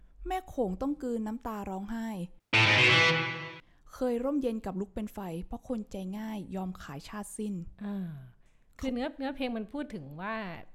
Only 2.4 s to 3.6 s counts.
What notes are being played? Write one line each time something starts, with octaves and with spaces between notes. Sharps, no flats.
A2
G#2
B2
E3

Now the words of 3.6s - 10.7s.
เคยร่มเย็นกับลุกเป็นไฟ เพราะคนใจง่ายยอมขายชาติสิ้นอ่าคือเนื้อเนื้อเพลงมันพูดถึงว่า